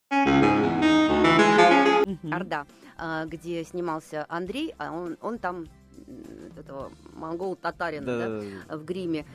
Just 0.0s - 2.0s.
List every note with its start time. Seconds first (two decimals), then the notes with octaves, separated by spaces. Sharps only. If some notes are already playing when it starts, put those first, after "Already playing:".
0.11 C#4
0.26 C#2
0.42 G#2
0.62 E2
0.82 D#4
1.09 D2
1.24 E3
1.38 G#3
1.58 F3
1.71 C#4
1.85 G#4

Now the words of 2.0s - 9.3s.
Орда, э, где снимался Андрей, а он, он там этого монгол-татарина да, да, да, в гриме.